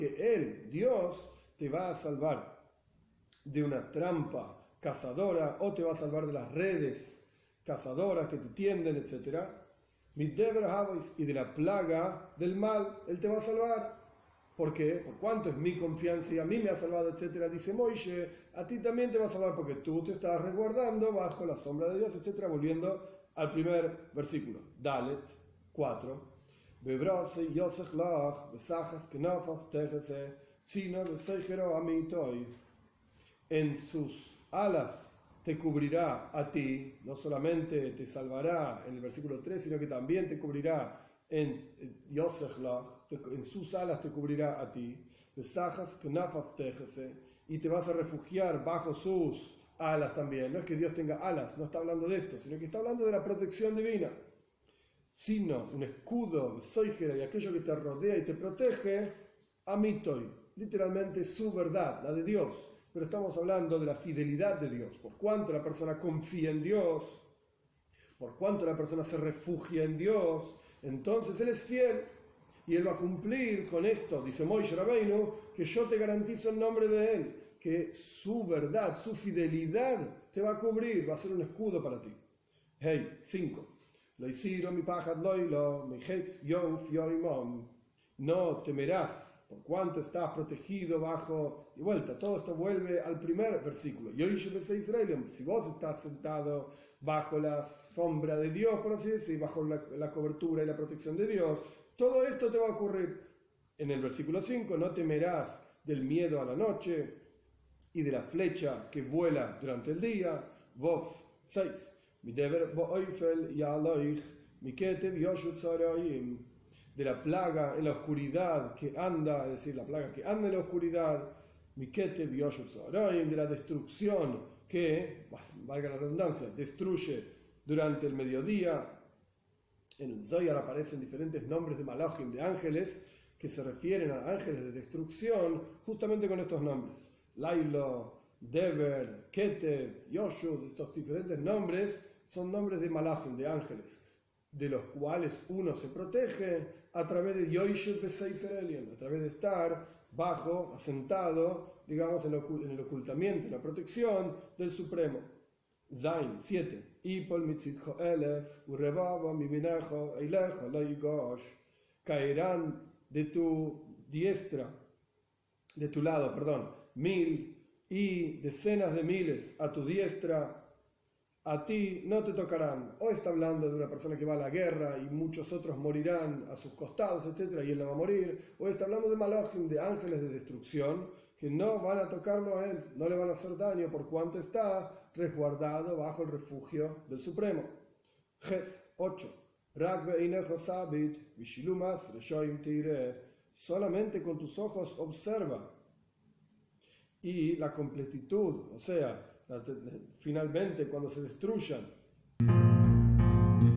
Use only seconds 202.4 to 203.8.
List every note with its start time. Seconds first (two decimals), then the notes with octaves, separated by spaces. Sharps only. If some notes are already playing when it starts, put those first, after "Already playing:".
Already playing: A#2
202.48 G#2 F3
202.84 A#1
203.19 G#2 F3
203.61 A#2